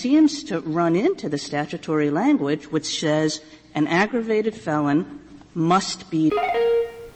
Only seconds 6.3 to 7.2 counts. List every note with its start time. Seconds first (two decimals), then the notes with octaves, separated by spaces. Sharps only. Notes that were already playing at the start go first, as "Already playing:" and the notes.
6.32 G#4
6.37 F5
6.43 F#5
6.49 F5
6.54 A#4